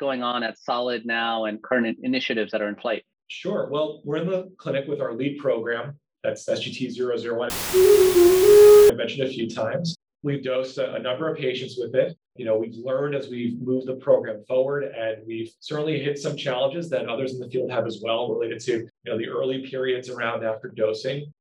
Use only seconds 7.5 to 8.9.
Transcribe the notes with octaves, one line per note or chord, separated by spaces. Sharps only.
F#4
G#4
F#4
F4
F#4
G#4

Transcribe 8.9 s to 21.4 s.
I mentioned a few times. We've dosed a, a number of patients with it. You know, we've learned as we've moved the program forward, and we've certainly hit some challenges that others in the field have as well related to you know the early periods around after dosing.